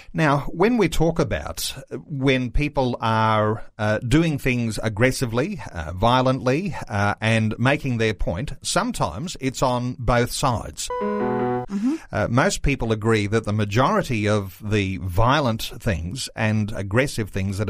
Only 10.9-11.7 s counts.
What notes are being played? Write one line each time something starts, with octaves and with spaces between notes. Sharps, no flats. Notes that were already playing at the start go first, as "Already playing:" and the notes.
Already playing: B4 B5
G#3
B2
B2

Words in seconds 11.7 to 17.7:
Mm-hmm. Uh, most people agree that the majority of the violent things and aggressive things that